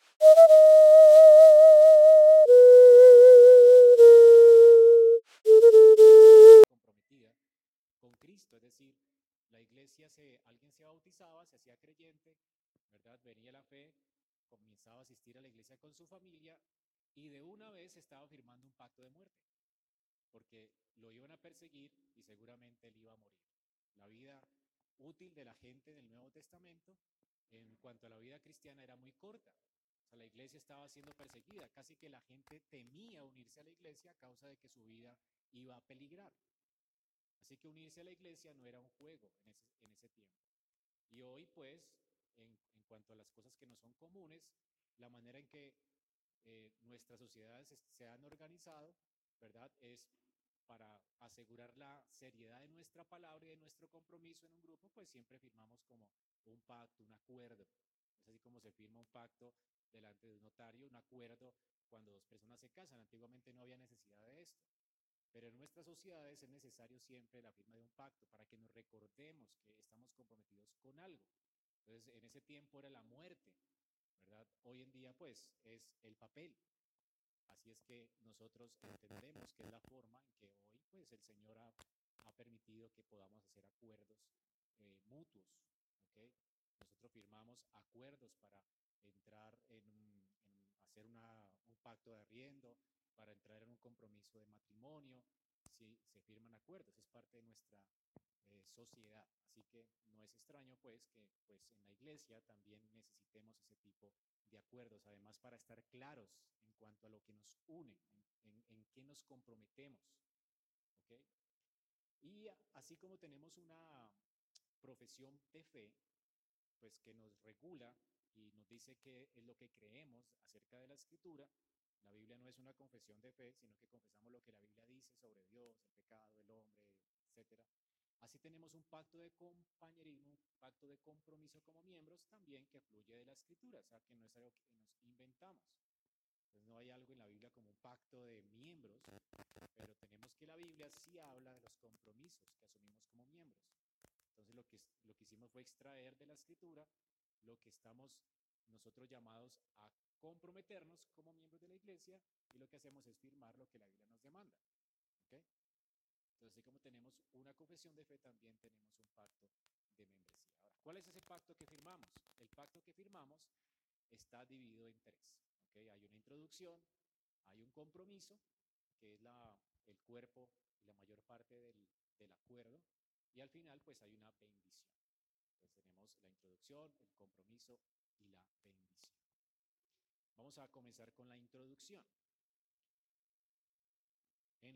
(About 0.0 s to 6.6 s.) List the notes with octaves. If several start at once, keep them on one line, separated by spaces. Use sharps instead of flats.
D#5
E5
D#5
B4
A#4
A4
A#4
A4
A4